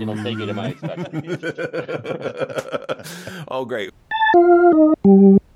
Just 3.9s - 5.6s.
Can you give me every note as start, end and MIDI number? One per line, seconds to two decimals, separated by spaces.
4.11 4.33 81
4.34 4.72 65
4.72 4.94 63
5.04 5.37 55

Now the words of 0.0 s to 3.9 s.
It'll take you to my special. oh, great.